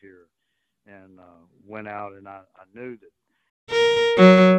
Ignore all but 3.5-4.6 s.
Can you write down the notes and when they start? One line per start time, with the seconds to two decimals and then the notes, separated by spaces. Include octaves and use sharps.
3.71 A#4
4.17 F#3